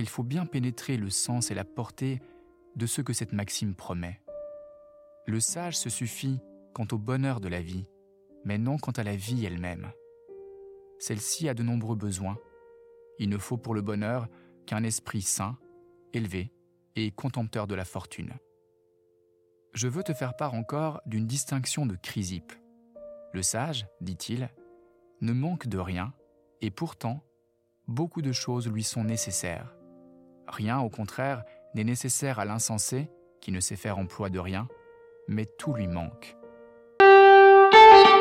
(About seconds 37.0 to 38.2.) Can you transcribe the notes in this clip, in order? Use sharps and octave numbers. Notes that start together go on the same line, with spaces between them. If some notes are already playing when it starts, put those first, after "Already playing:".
Already playing: G4
A4
G4
G4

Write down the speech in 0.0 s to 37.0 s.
il faut bien pénétrer le sens et la portée de ce que cette maxime promet. Le sage se suffit quant au bonheur de la vie, mais non quant à la vie elle-même celle-ci a de nombreux besoins. Il ne faut pour le bonheur qu'un esprit sain, élevé et contempteur de la fortune. Je veux te faire part encore d'une distinction de Chrysippe. Le sage, dit-il, ne manque de rien, et pourtant, beaucoup de choses lui sont nécessaires. Rien, au contraire, n'est nécessaire à l'insensé, qui ne sait faire emploi de rien, mais tout lui manque.